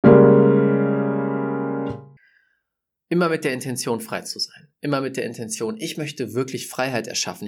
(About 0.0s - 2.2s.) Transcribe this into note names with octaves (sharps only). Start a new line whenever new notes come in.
C#3 G3 G#3 A#3